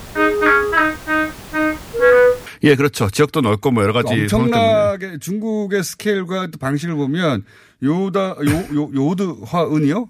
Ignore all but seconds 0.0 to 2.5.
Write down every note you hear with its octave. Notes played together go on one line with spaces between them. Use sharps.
D#4 G#4
D#4
C#4
E4
D#4
D#4
D#4
A#4
C#4 B4
B3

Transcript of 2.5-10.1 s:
예, 그렇죠. 지역도 넓고 뭐 여러 가지. 엄청나게 중국의 스케일과 또 방식을 보면 요다 요, 요 요드화은이요?